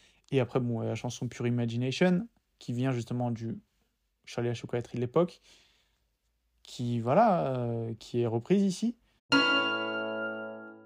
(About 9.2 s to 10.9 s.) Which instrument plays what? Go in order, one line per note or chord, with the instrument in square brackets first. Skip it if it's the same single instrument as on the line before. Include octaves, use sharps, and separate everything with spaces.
[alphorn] A2 [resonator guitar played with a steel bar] C#4 B4 [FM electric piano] F6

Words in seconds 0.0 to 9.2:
Et après, bon, la chanson Pure Imagination, qui vient justement du Charlie la chocolaterie de l'époque, qui, voilà, euh, qui est reprise ici,